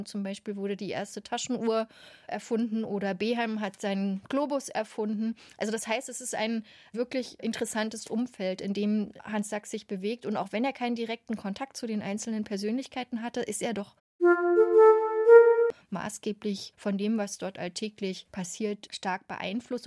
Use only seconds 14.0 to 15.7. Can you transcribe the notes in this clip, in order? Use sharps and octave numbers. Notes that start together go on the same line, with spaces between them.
F4
A4
A4
A#4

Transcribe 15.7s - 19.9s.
maßgeblich von dem, was dort alltäglich passiert, stark beeinflusst.